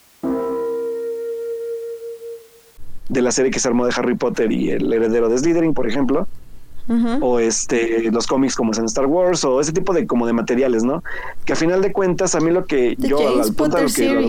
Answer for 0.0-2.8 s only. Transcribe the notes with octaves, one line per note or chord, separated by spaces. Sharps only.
C4 E4 A#4